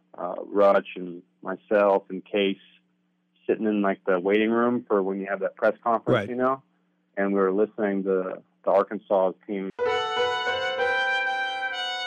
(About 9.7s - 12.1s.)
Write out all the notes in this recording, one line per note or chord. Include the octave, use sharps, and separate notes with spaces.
B4
A4 F#5
B4
C5
B4 G5
G5
F#5